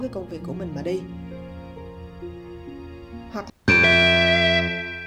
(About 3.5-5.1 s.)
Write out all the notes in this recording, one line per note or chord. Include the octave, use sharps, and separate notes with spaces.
F2 G6 D7 E7
E5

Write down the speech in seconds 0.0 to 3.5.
cái công việc của mình mà đi. Hoặc